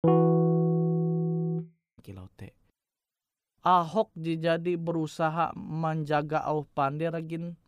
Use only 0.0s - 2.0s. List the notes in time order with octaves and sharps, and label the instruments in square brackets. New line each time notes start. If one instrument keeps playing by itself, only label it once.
[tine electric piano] E3 F#4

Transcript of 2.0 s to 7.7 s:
kilau te Ahok jadi berusaha menjaga au pandai ragin